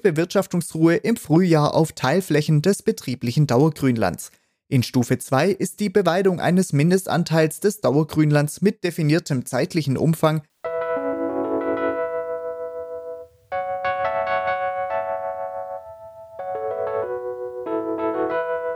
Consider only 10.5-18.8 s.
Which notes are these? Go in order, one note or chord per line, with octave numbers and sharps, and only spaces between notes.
B4 E5
B4 E5
C#4
E4
C#4 F#4
E4 A4
B4 E5
B4 E5
C#5 F#5
C#5 F#5
E5 A5
C#5 F#5
C#5 F#5
E5 A5
C#5 F#5
A4 C#5
B4 E5
A4 C#5
F#4 B4
E4 A4
E4 A4
F#4 B4
B4 E5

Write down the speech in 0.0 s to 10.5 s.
Bewirtschaftungsruhe im Frühjahr auf Teilflächen des betrieblichen Dauergrünlands– in Stufe 2 ist die Beweidung eines Mindestanteils des Dauergrünlands mit definiertem zeitlichen Umfang